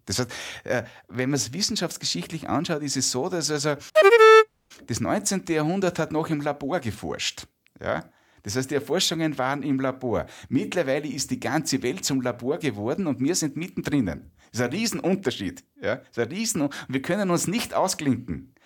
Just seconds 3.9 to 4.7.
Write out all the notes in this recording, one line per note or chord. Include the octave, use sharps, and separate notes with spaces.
D#5
G4
A#4
A4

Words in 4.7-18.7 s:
das 19. Jahrhundert hat noch im Labor geforscht. Ja? Das heißt, die Erforschungen waren im Labor. Mittlerweile ist die ganze Welt zum Labor geworden und wir sind mittendrin. Das ist ein Riesenunterschied. Ja, das ist ein Riesen wir können uns nicht ausklinken.